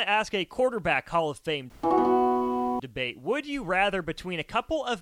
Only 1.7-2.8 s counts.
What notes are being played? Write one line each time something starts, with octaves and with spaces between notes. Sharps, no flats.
E3
F#4
B3
F#4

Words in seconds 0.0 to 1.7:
to ask a quarterback Hall of Fame